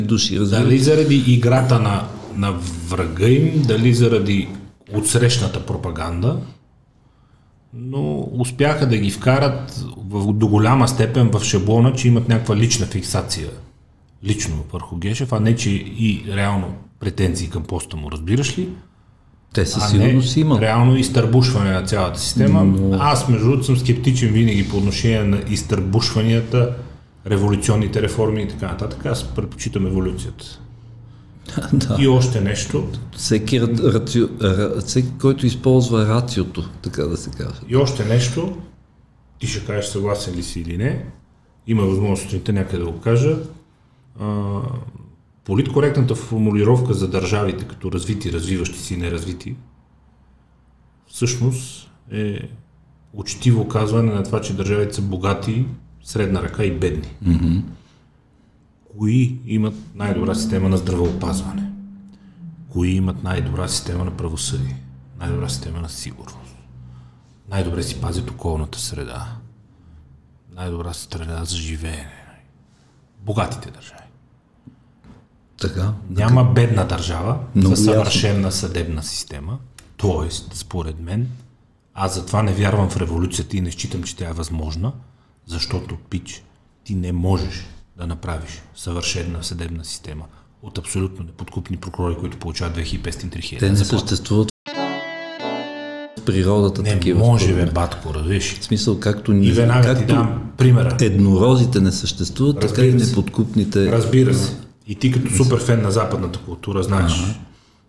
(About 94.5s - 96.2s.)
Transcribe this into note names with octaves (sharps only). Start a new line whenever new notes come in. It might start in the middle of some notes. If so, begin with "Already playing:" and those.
D4
D3 F#3 C#4 E4
B2 A3 C#4 D4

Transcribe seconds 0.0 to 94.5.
души. Разбираш? Дали заради играта на, на врага им, дали заради отсрещната пропаганда, но успяха да ги вкарат в, до голяма степен в шаблона, че имат някаква лична фиксация лично върху Гешев, а не че и реално претенции към поста му, разбираш ли? Те със А сигурност не имат. реално изтърбушване на цялата система. Но... Аз, между другото, съм скептичен винаги по отношение на изтърбушванията, революционните реформи и така нататък. Аз предпочитам еволюцията. да. И още нещо, Всеки, ра- рацио, ра, всеки, който използва рациото, така да се каже. и още нещо, ти ще кажеш съгласен ли си или не, има възможност сутринта някъде да го кажа, а, политкоректната формулировка за държавите като развити, развиващи си и неразвити, всъщност е учтиво казване на това, че държавите са богати, средна ръка и бедни. Mm-hmm. Кои имат най-добра система на здравеопазване? Кои имат най-добра система на правосъдие? Най-добра система на сигурност? Най-добре си пазят околната среда? Най-добра среда за живеене? Богатите държави. Така. Няма бедна държава Много за съвършена съдебна система. Тоест, според мен, аз затова не вярвам в революцията и не считам, че тя е възможна, защото, пич, ти не можеш да направиш съвършена съдебна система от абсолютно неподкупни прокурори, които получават 2500-3000 Те не съществуват